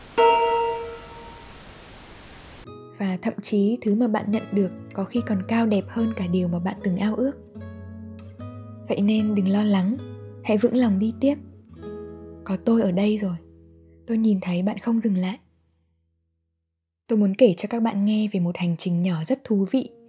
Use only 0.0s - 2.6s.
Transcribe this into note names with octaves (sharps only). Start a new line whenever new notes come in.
A#4 E5